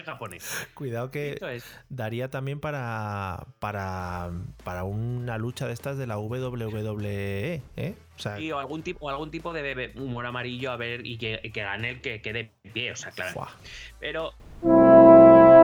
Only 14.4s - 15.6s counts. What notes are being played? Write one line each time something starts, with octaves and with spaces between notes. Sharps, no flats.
C2 C3 F#3 A3 C4 E4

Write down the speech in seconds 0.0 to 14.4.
japonés. Cuidado que es. daría también para, para, para una lucha de estas de la WWE, ¿eh? O sea, Y o algún tipo, o algún tipo de bebé- humor amarillo a ver y que, gane el que quede pie, o sea, claro. Pero